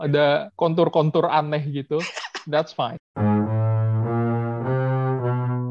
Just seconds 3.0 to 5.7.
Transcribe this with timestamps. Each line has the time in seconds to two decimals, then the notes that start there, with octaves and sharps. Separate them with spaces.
3.15 G#2
3.44 A2
4.03 A#2
4.62 C3
5.20 B2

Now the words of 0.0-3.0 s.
Ada kontur-kontur aneh gitu. That's fine.